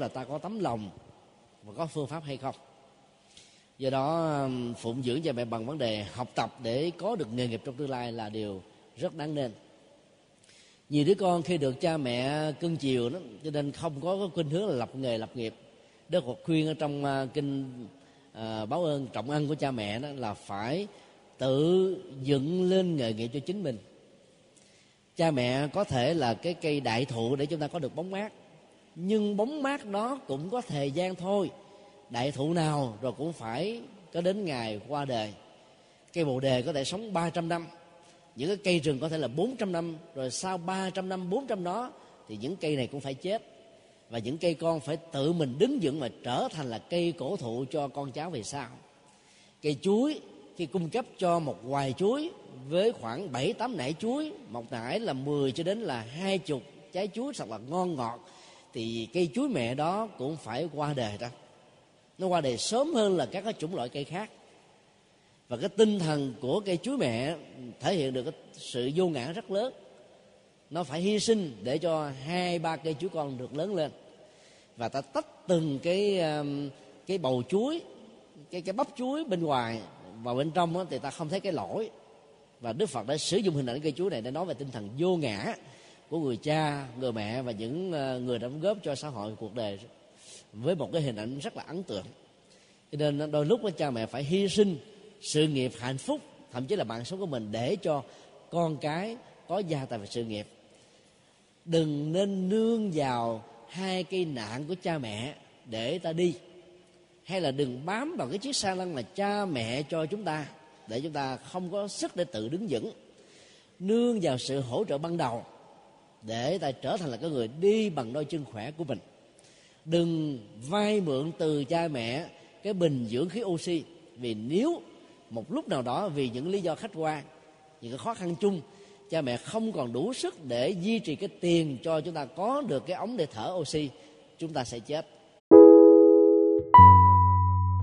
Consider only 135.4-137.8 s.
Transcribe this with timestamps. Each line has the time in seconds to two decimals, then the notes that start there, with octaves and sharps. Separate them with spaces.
135.51 E4 G#4 B4
136.74 F#2 B5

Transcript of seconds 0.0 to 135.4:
là ta có tấm lòng và có phương pháp hay không do đó um, phụng dưỡng cha mẹ bằng vấn đề học tập để có được nghề nghiệp trong tương lai là điều rất đáng nên. Nhiều đứa con khi được cha mẹ cưng chiều đó cho nên không có khuynh hướng là lập nghề lập nghiệp. Đức phật khuyên ở trong à, kinh à, báo ơn trọng ân của cha mẹ đó là phải tự dựng lên nghề nghiệp cho chính mình. Cha mẹ có thể là cái cây đại thụ để chúng ta có được bóng mát nhưng bóng mát đó cũng có thời gian thôi đại thụ nào rồi cũng phải có đến ngày qua đời. Cây bồ đề có thể sống 300 năm, những cái cây rừng có thể là 400 năm, rồi sau 300 năm 400 đó thì những cây này cũng phải chết. Và những cây con phải tự mình đứng dựng mà trở thành là cây cổ thụ cho con cháu về sau. Cây chuối, khi cung cấp cho một hoài chuối với khoảng bảy tám nải chuối, một nải là 10 cho đến là hai chục trái chuối thật là ngon ngọt, thì cây chuối mẹ đó cũng phải qua đời đó nó qua đời sớm hơn là các cái chủng loại cây khác. Và cái tinh thần của cây chuối mẹ thể hiện được cái sự vô ngã rất lớn. Nó phải hy sinh để cho hai ba cây chuối con được lớn lên. Và ta tách từng cái um, cái bầu chuối cái cái bắp chuối bên ngoài vào bên trong đó, thì ta không thấy cái lỗi. Và đức phật đã sử dụng hình ảnh cây chuối này để nói về tinh thần vô ngã của người cha người mẹ và những ờ, người đóng góp cho xã hội cuộc đời với một cái hình ảnh rất là ấn tượng. Cho nên đôi lúc cha mẹ phải hy sinh sự nghiệp hạnh phúc, thậm chí là mạng sống của mình để cho con cái có gia tài và sự nghiệp. Đừng nên nương vào hai cây nạn của cha mẹ để ta đi, hay là đừng bám vào cái chiếc xa lăng mà cha mẹ cho chúng ta, để chúng ta không có sức để tự đứng vững. Nương vào sự hỗ trợ ban đầu để ta trở thành là cái người đi bằng đôi chân khỏe của mình đừng vay mượn từ cha mẹ cái bình dưỡng khí oxy. Vì nếu một lúc nào đó vì những lý do khách quan, những cái khó khăn chung, cha mẹ không còn đủ sức để duy trì cái tiền cho chúng ta có được cái ống để thở oxy, chúng ta sẽ chết.